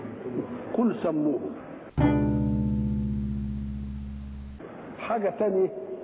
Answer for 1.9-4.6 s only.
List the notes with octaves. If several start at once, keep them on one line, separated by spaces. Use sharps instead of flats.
C#2 B2 D4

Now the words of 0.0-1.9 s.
قل سموهم